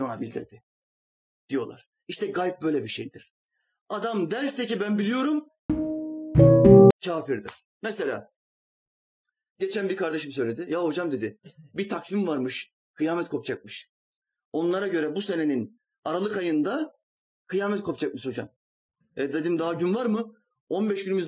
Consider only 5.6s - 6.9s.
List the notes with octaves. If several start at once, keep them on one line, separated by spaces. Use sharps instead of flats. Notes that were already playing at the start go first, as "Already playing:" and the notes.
D#4
B2 D#3 E4 C#5
C3 G3 A#3 G4